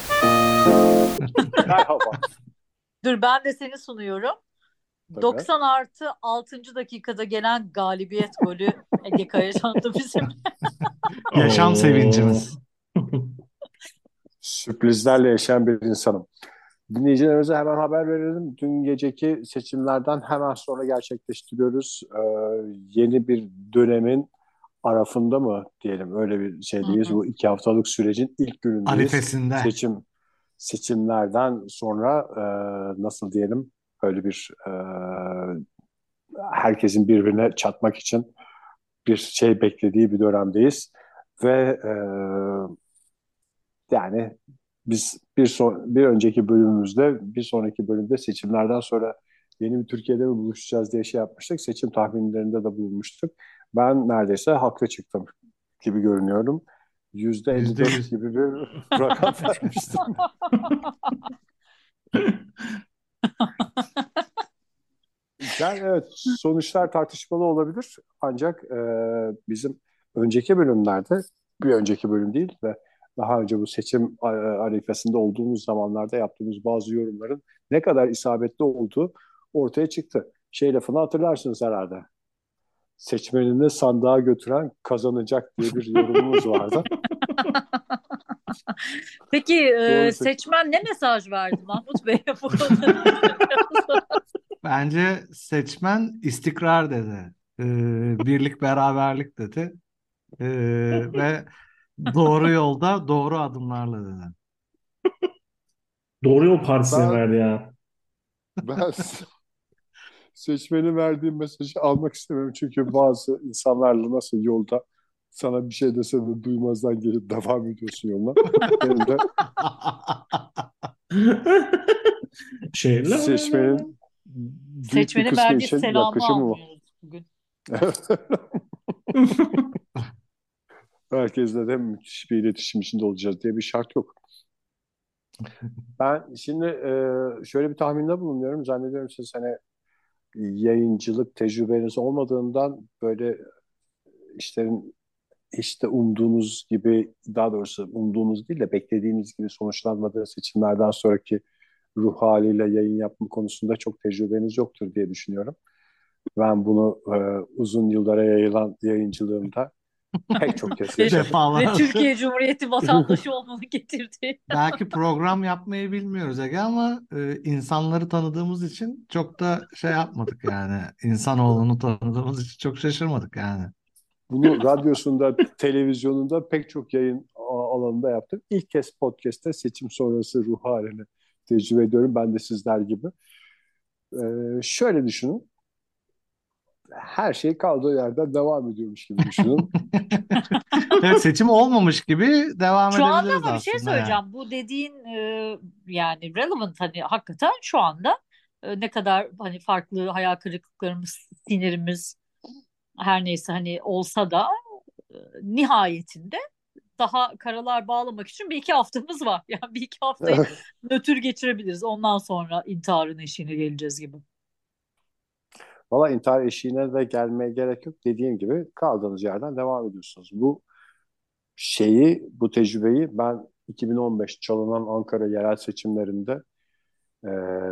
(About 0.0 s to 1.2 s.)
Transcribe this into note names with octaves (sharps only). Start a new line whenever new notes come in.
D5
A#2 D#5
F3 A3 C4 D#4